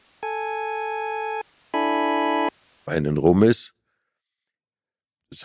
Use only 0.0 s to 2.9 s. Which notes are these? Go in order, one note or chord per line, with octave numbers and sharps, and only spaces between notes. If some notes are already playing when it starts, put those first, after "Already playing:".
A4 G#5
D4 E4 A4 G#5 B5